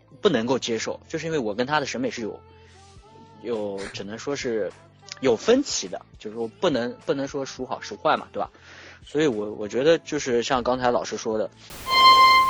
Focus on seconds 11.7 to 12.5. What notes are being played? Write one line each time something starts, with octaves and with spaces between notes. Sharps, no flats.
C6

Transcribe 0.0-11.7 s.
不能够接受，就是因为我跟他的审美是有有只能说是有分歧的，就是说不能不能说孰好孰坏嘛，对吧？所以我我觉得就是像刚才老师说的，